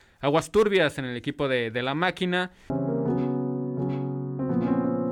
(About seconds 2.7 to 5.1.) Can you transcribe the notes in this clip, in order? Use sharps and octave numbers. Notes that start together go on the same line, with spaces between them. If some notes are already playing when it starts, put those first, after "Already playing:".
Already playing: C#3 E3 G3 C4 C#4
A#3
C#3 F#3 B3
C#3 F#3
C4
A#2 F3 B3
C#4
C4
C4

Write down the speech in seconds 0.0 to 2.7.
aguas turbias en el equipo de, la máquina